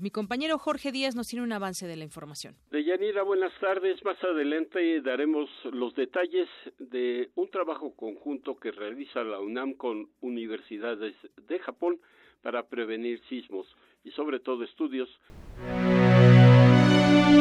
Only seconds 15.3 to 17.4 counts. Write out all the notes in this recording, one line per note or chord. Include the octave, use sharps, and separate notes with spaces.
B2 F#3 B3
F#5
D4 F#5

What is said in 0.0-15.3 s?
Mi compañero Jorge Díaz nos tiene un avance de la información. Deyanira, buenas tardes. Más adelante daremos los detalles de un trabajo conjunto que realiza la UNAM con universidades de Japón para prevenir sismos y sobre todo estudios